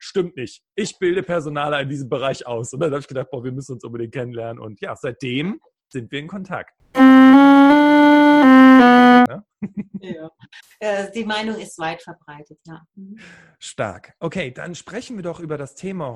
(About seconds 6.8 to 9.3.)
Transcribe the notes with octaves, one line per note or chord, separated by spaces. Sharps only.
C4
C#4
D4
C4
B3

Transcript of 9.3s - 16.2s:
Ne? Ja. Äh, die Meinung ist weit verbreitet, ja. Mhm. Stark. Okay, dann sprechen wir doch über das Thema